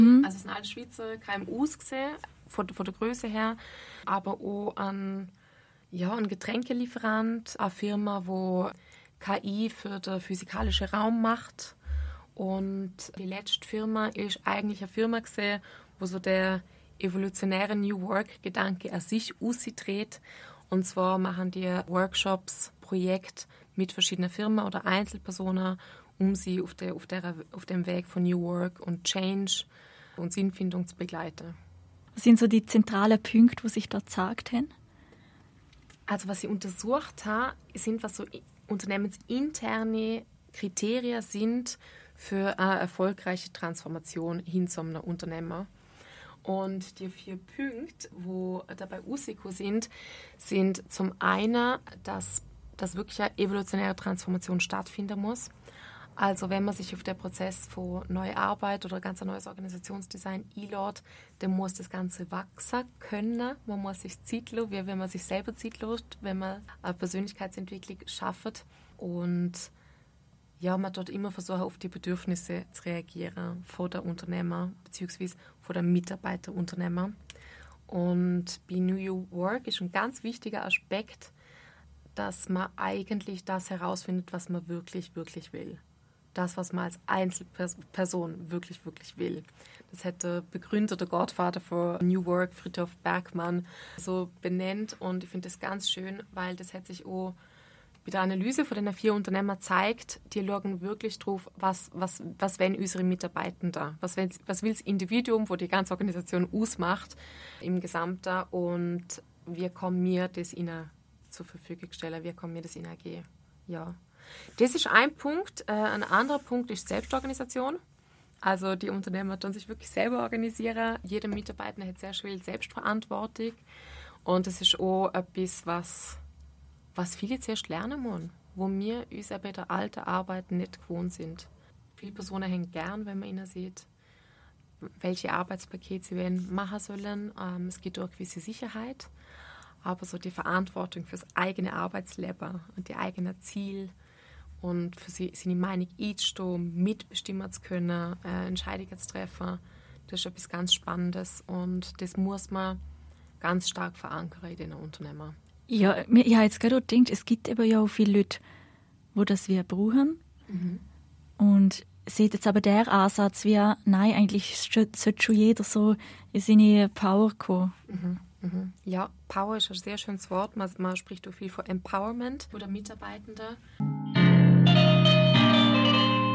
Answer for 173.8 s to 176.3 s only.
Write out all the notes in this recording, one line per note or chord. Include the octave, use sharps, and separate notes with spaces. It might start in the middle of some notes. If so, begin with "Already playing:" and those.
Already playing: D3 G#3 C4
C3 F3 G#3 D4
F5
D#5
D#5
A#2 G3 A#3 D4 D#5
D#5
D5
C5
D5
C5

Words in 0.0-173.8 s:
Mhm. Also es sind alle Schweizer KMUs gesehen, von, von der Größe her, aber auch ein, ja, ein Getränkelieferant, eine Firma, wo KI für den physikalischen Raum macht und die letzte Firma ist eigentlich eine Firma gesehen, wo so der evolutionäre New Work-Gedanke an sich ausdreht. Und zwar machen die Workshops, Projekte mit verschiedenen Firmen oder Einzelpersonen, um sie auf, der, auf, der, auf dem Weg von New Work und Change und Sinnfindung zu begleiten. Was sind so die zentralen Punkte, die sich dort gesagt haben? Also was sie untersucht haben, sind, was so unternehmensinterne Kriterien sind für eine erfolgreiche Transformation hin zu einem Unternehmer. Und die vier Punkte, wo dabei Usiko sind, sind zum einen, dass, dass wirklich eine evolutionäre Transformation stattfinden muss. Also wenn man sich auf den Prozess von neuer Arbeit oder ganz ein neues Organisationsdesign einlädt, dann muss das Ganze wachsen können. Man muss sich lassen, wie wenn man sich selber Zeit lässt, wenn man eine Persönlichkeitsentwicklung schafft. Und ja, man dort immer versuchen, auf die Bedürfnisse zu reagieren von der Unternehmer bzw. von der Mitarbeiterunternehmer. Und bei New Work ist ein ganz wichtiger Aspekt, dass man eigentlich das herausfindet, was man wirklich, wirklich will das, was man als Einzelperson wirklich, wirklich will. Das hätte Begründer, der Gottvater von New Work, Friedhof Bergmann, so benennt. Und ich finde das ganz schön, weil das hat sich auch bei der Analyse von den vier Unternehmern zeigt, die schauen wirklich drauf, was, was, was wollen unsere Mitarbeitenden, was, will, was will das Individuum, wo die ganze Organisation ausmacht, im Gesamten und wie kommen wir das ihnen zur Verfügung stellen, wie kommen wir das ihnen geben. Ja. Das ist ein Punkt. Äh, ein anderer Punkt ist Selbstorganisation. Also die Unternehmer tun sich wirklich selber organisieren. Jeder Mitarbeiter hat sehr viel Selbstverantwortung. Und das ist auch etwas, was, was viele zuerst lernen müssen, wo wir uns bei der alten Arbeit nicht gewohnt sind. Viele Personen hängen gern, wenn man ihnen sieht, welche Arbeitspakete sie machen sollen. Ähm, es geht auch gewisse Sicherheit, aber so die Verantwortung fürs eigene Arbeitsleben und die eigenen Ziele und für sie, seine Meinung einzustehen, mitbestimmen zu können, äh, Entscheidungen zu treffen, das ist etwas ganz Spannendes und das muss man ganz stark verankern in den Unternehmen. Ja, ich habe jetzt gerade gedacht, es gibt eben ja auch viele Leute, die das wir brauchen. Mhm. Und sieht jetzt aber der Ansatz wie, nein, eigentlich sollte schon jeder so in seine Power kommen. Mhm. Mhm. Ja, Power ist ein sehr schönes Wort. Man, man spricht auch viel von Empowerment oder Mitarbeitende